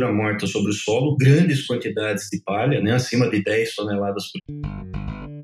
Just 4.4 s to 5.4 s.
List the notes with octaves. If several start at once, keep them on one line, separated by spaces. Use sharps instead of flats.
D3
G1
F#2
G1
G1
D3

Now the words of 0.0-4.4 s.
cobertura morta sobre o solo, grandes quantidades de palha, né, acima de 10 toneladas por